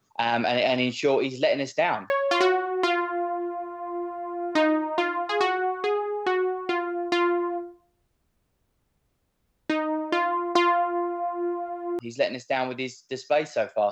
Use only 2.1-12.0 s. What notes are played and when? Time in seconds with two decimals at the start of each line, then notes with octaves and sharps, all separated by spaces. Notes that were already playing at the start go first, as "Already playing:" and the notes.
Already playing: C#5
2.31 F4
2.40 F#4
2.83 F4
4.55 D#4
4.98 F4
5.29 G#4
5.41 F#4
5.84 G#4
6.26 F#4
6.69 F4
7.12 F4
9.70 D#4
10.12 F4
10.55 F4